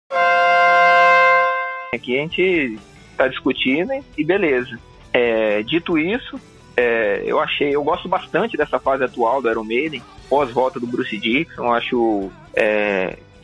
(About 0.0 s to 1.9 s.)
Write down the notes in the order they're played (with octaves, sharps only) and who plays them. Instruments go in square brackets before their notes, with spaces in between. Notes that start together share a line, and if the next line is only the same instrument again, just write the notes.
[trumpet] C5 [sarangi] F5